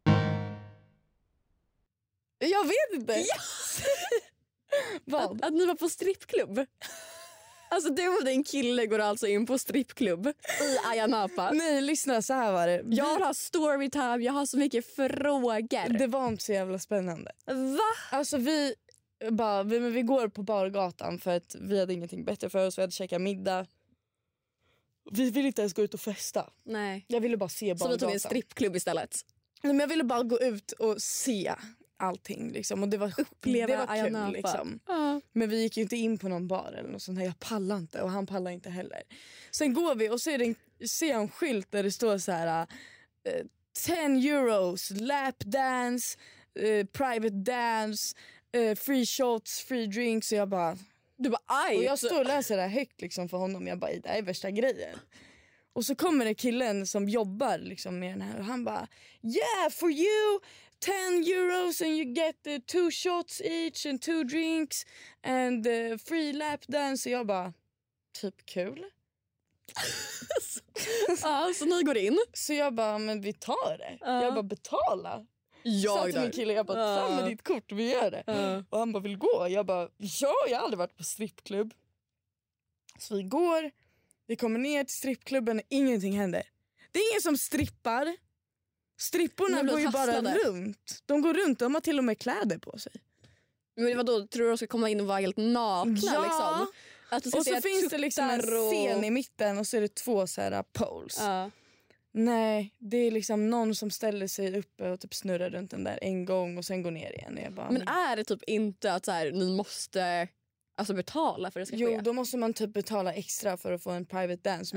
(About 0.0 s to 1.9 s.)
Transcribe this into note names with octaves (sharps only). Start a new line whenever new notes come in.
G#2 D#3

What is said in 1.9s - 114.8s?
Jag vet inte. Vad? Att, att ni var på strippklubb. Alltså du och din kille går alltså in på strippklubb i Ayia Napa. Nej lyssna så här var det. Jag har storytime, jag har så mycket frågor. det var inte så jävla spännande. Va? Alltså vi, bara, vi, men vi går på bargatan för att vi hade ingenting bättre för oss. Vi hade käkat middag. Vi ville inte ens gå ut och festa. Nej. Jag ville bara se Så vi bargatan. tog en strippklubb istället. Nej, men jag ville bara gå ut och se allting. Liksom. Och det var, Uppleva det var kul. Liksom. Ja. Men vi gick inte in på någon bar eller något sånt här. Jag pallar inte och han pallar inte heller. Sen går vi och det en, ser en skylt där det står så här eh, 10 euros, lap dance, eh, private dance, eh, free shots, free drinks. Och jag bara... Du bara aj. Och jag står och läser det här högt liksom för honom. Jag bara, det här är värsta grejen. Och så kommer det killen som jobbar liksom med den här och han bara Yeah for you 10 euros and you get uh, two shots each and two drinks and uh, free lap dance. Och jag bara typ kul. ja, så ni går in. Så jag bara men vi tar det. Ja. Jag bara betala. Sa Jag till min kille jag bara fram med ditt kort vi gör det. Och han bara vill gå. Jag bara ja jag har aldrig varit på strippklubb. Så vi går, vi kommer ner till strippklubben och ingenting händer. Det är ingen som strippar. Stripporna går ju bara hasslade. runt. De går runt, de har till och med kläder på sig. Men vadå, tror du de ska komma in och vara helt nakna? Ja. Liksom? Att du ska Och så se finns det liksom en tuttar och... scen i mitten och så är det två så här poles. Ja. Nej, det är liksom någon som ställer sig uppe och typ snurrar runt den där en gång och sen går ner igen. Och jag bara, Men är det typ inte att så här, ni måste alltså, betala för att det ska Jo, ske? då måste man typ betala extra för att få en private dance.